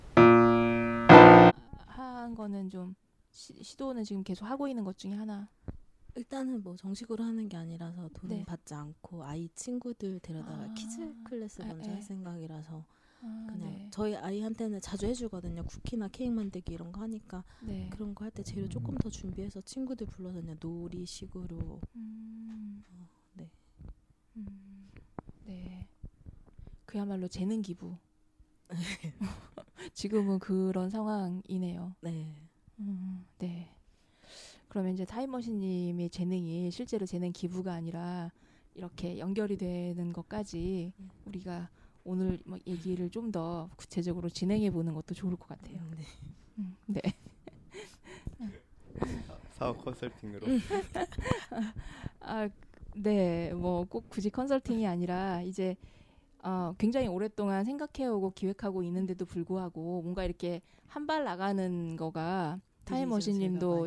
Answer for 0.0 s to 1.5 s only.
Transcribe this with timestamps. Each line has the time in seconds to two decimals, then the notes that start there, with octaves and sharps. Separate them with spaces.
0.17 A#2
1.09 A#1 F3 D#4 B4 A5